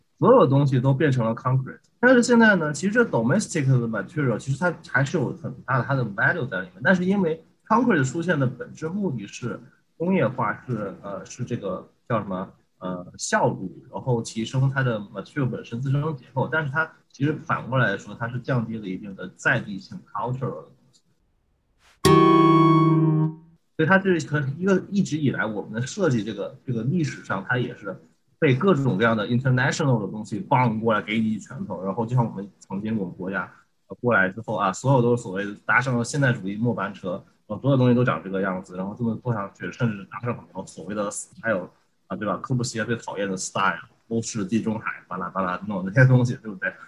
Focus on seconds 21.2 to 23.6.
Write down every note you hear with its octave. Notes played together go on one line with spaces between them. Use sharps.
D#3 F#3 E4 G4 C#6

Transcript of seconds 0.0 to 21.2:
所有东西都变成了 concrete。但是现在呢，其实 domestic 的 material 其实它还是有很大的它的 value 在里面。但是因为 concrete 出现的本质目的是 工业化，是呃是这个叫什么？呃，效率，然后提升它的 material 本身自身结构，但是它其实反过来说，它是降低了一定的在地性 cultural 的东西，